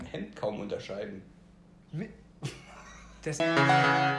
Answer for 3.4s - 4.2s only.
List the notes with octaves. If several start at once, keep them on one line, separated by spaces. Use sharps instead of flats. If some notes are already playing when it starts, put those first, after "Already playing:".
Already playing: E3 E5
C#3
F#5
C#3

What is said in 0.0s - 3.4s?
Hemd kaum unterscheiden. Das